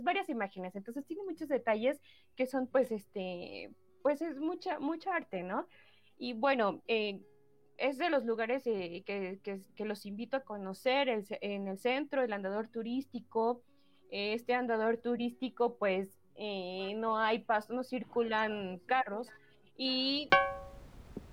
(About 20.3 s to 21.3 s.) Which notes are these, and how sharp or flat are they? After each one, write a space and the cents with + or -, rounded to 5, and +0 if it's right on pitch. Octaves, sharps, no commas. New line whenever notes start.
C#5 +0 G5 -30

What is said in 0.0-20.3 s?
varias imágenes. Entonces tiene muchos detalles que son, pues, este, pues es mucha, mucha arte, ¿no? Y bueno, eh, es de los lugares que, que, los invito a conocer en el centro, el andador turístico. Este andador turístico, pues no hay paso, no circulan carros y